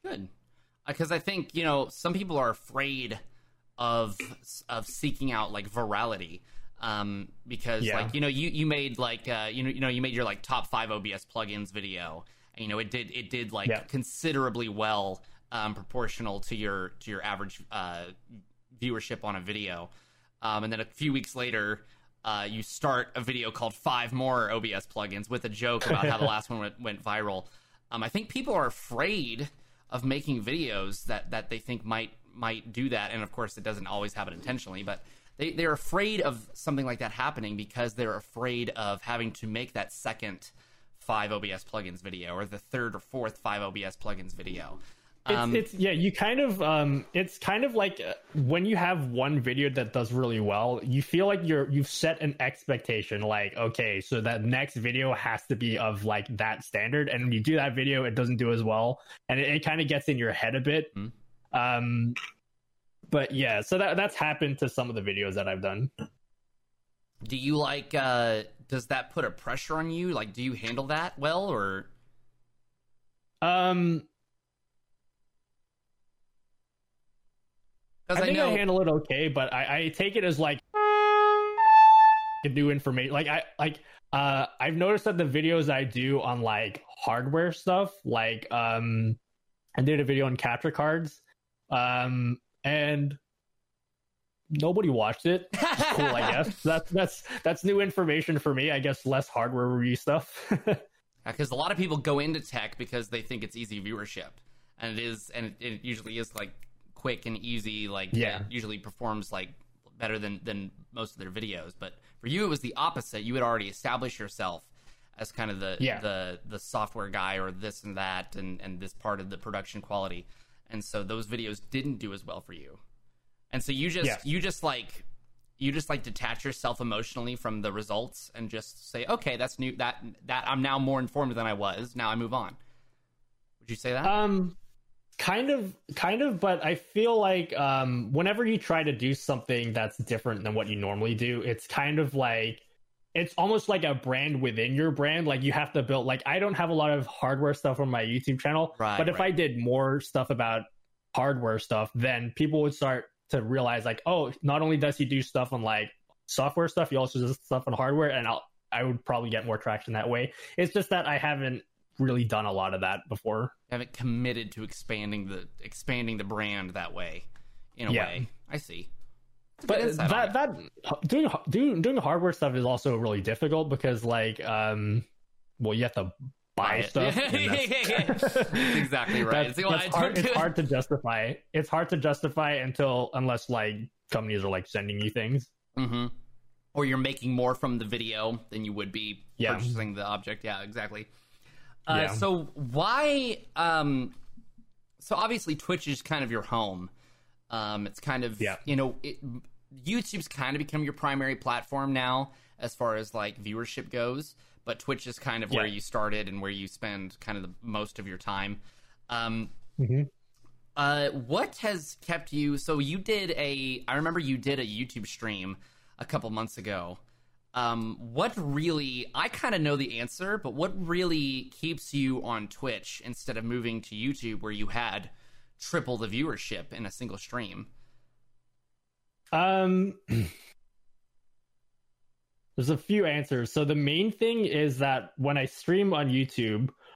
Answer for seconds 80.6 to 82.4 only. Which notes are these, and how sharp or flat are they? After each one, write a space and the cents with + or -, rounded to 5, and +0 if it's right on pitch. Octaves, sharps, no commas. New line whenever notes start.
G#4 +15
A5 -5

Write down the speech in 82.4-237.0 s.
new information. Like I like uh I've noticed that the videos I do on like hardware stuff, like um I did a video on capture cards, um and nobody watched it. Cool, I guess. That's that's that's new information for me. I guess less hardware review stuff. because a lot of people go into tech because they think it's easy viewership, and it is, and it, it usually is like quick and easy. Like, Yeah. it usually performs like better than than most of their videos. But for you, it was the opposite. You had already established yourself as kind of the Yeah. the the software guy or this and that, and and this part of the production quality, and so those videos didn't do as well for you. And so you just Yeah. you just like you just like detach yourself emotionally from the results and just say, okay, that's new. That that I'm now more informed than I was. Now I move on. Would you say that? Um, kind of, kind of, but I feel like um, whenever you try to do something that's different than what you normally do, it's kind of like it's almost like a brand within your brand. Like you have to build. Like I don't have a lot of hardware stuff on my YouTube channel, Right, but if right. I did more stuff about hardware stuff, then people would start to realize like, oh, not only does he do stuff on like software stuff, he also does stuff on hardware, and I'll I would probably get more traction that way. It's just that I haven't really done a lot of that before. I haven't committed to expanding the expanding the brand that way. In a Yeah. way, I see. But good insight on that that doing doing doing hardware stuff is also really difficult because like um well you have to buy stuff Yeah, that's- yeah, yeah. That's exactly right. that's, See, that's hard, it's hard to justify it's hard to justify until unless like companies are like sending you things. Mm-hmm. Or you're making more from the video than you would be Yeah. purchasing the object. Yeah, exactly. Uh, Yeah. So why? Um, so obviously Twitch is kind of your home. Um, it's kind of Yeah. you know it, YouTube's kind of become your primary platform now as far as like viewership goes. But Twitch is kind of where you started and where you spend kind of the most of your time. Um, Mhm. uh, what has kept you? So you did a. I remember you did a YouTube stream a couple months ago. Um, what really? I kind of know the answer, but what really keeps you on Twitch instead of moving to YouTube, where you had triple the viewership in a single stream? Um, there's a few answers. So the main thing is that when I stream on YouTube,